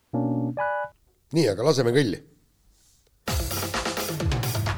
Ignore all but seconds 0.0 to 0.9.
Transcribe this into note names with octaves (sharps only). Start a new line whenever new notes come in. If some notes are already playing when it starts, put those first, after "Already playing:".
B2 A#3 C#4 D4
D5 G#5 B5 F#6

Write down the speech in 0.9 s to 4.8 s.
nii, aga laseme kõlli.